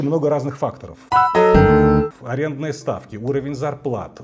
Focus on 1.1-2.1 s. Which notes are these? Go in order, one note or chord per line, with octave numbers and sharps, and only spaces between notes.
F#5 B5 E6
F#3 A4 D#5
G1 F#2 D#3
D2